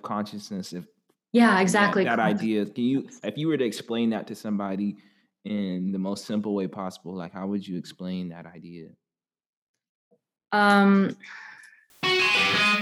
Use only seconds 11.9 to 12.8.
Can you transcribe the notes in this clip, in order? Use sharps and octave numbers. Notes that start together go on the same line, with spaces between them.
F#4
G#5 C6
G4 B4
G#3 D#5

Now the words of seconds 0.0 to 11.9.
consciousness if yeah exactly that, that idea can you if you were to explain that to somebody in the most simple way possible like how would you explain that idea um